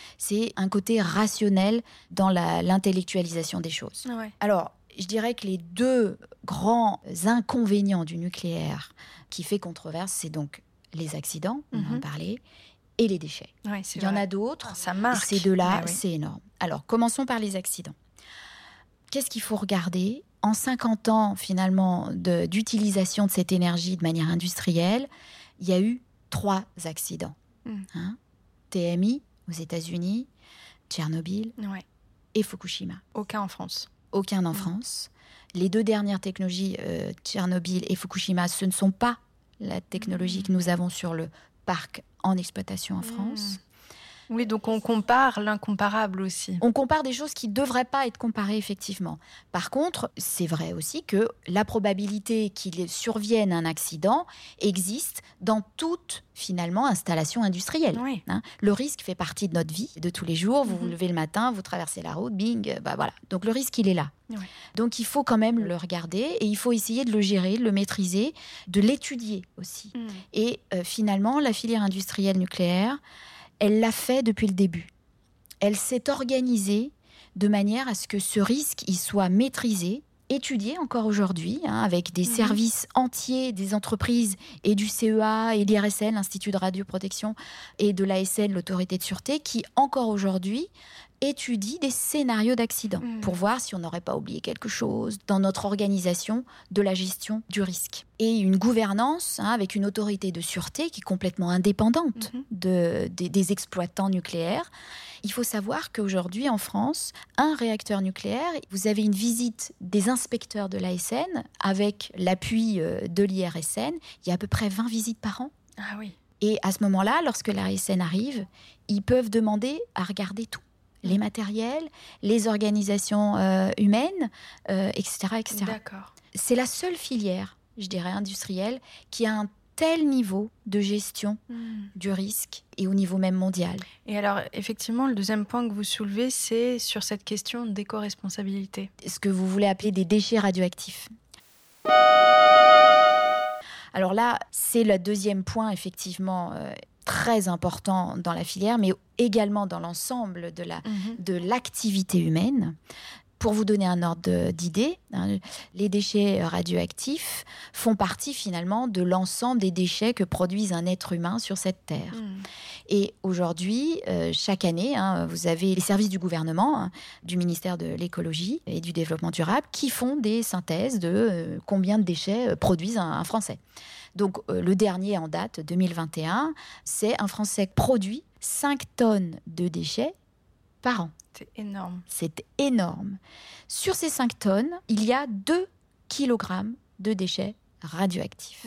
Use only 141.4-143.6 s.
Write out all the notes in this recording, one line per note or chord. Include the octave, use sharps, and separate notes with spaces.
D#5 F#5